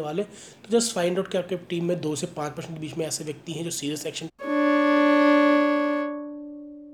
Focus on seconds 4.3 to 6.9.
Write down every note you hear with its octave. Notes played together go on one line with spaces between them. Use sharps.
D4 C#5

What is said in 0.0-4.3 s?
वाले तो जस्ट फाइंड आउट कि आपके टीम में दो से पाँच परसेंट के बीच में ऐसे व्यक्ति हैं जो सीरियस एक्शन